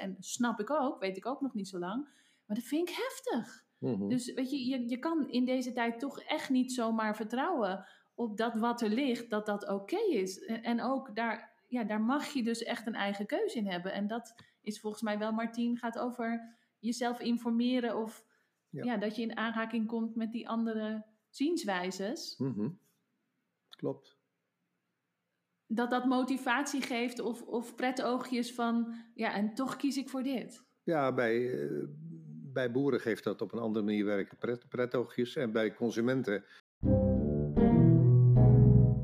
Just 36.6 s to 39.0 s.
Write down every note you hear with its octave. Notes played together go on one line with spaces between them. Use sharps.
C2 G2 C3 C4
D2
D1 G3 A#3
B2 E3
B2
D1 B1 G#3 B3